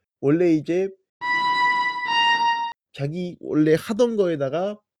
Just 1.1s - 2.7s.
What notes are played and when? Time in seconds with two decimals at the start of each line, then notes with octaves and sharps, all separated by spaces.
1.24 B5
2.07 A#5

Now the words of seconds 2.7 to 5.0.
자기 원래 하던 거에다가